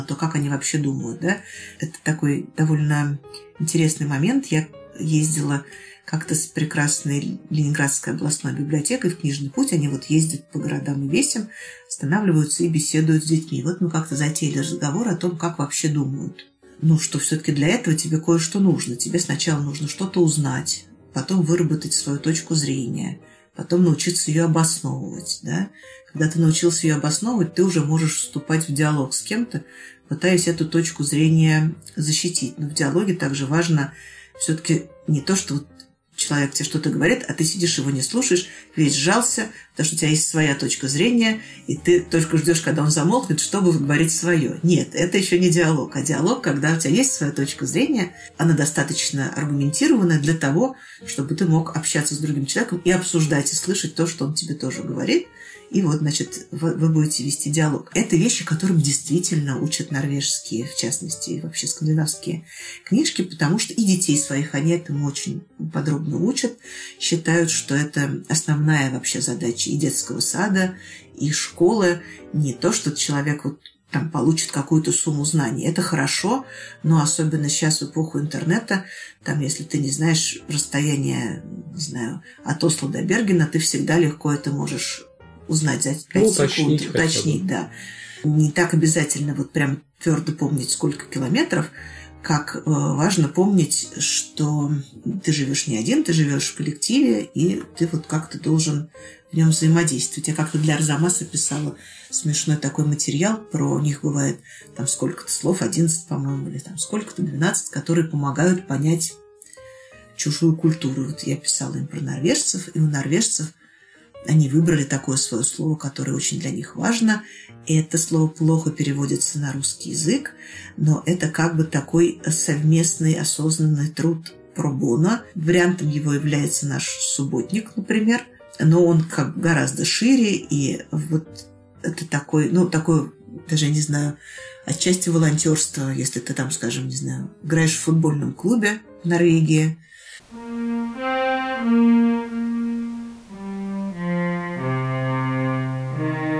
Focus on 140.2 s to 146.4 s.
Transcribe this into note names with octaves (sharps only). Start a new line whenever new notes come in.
A#3
C4
A#3
A#3
G3
F3
C3
D#3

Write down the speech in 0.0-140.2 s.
то как они вообще думают, да? Это такой довольно интересный момент. Я ездила как-то с прекрасной Ленинградской областной библиотекой в Книжный путь. Они вот ездят по городам и весям, останавливаются и беседуют с детьми. Вот мы как-то затеяли разговор о том, как вообще думают. Ну, что все-таки для этого тебе кое-что нужно. Тебе сначала нужно что-то узнать, потом выработать свою точку зрения, потом научиться ее обосновывать. Да? Когда ты научился ее обосновывать, ты уже можешь вступать в диалог с кем-то, пытаясь эту точку зрения защитить. Но в диалоге также важно все-таки не то, что вот человек тебе что-то говорит, а ты сидишь его не слушаешь, весь сжался, потому что у тебя есть своя точка зрения, и ты только ждешь, когда он замолкнет, чтобы говорить свое. Нет, это еще не диалог, а диалог, когда у тебя есть своя точка зрения, она достаточно аргументированная для того, чтобы ты мог общаться с другим человеком и обсуждать, и слышать то, что он тебе тоже говорит– и вот, значит, вы, вы будете вести диалог. Это вещи, которым действительно учат норвежские, в частности, вообще скандинавские книжки, потому что и детей своих они этому очень подробно учат, считают, что это основная вообще задача и детского сада, и школы. Не то, что человек вот там получит какую-то сумму знаний. Это хорошо, но особенно сейчас в эпоху интернета, там, если ты не знаешь расстояние, не знаю, от Осло до Бергена, ты всегда легко это можешь узнать за 5 ну, секунд. Уточнить, да. Не так обязательно вот прям твердо помнить, сколько километров, как э, важно помнить, что ты живешь не один, ты живешь в коллективе, и ты вот как-то должен в нем взаимодействовать. Я как-то для Арзамаса писала смешной такой материал, про них бывает там сколько-то слов, 11, по-моему, или там сколько-то, 12, которые помогают понять чужую культуру. Вот я писала им про норвежцев, и у норвежцев они выбрали такое свое слово, которое очень для них важно. И это слово плохо переводится на русский язык, но это как бы такой совместный осознанный труд пробона. Вариантом его является наш субботник, например, но он как гораздо шире, и вот это такой, ну, такой, даже я не знаю, отчасти волонтерство, если ты там, скажем, не знаю, играешь в футбольном клубе в Норвегии,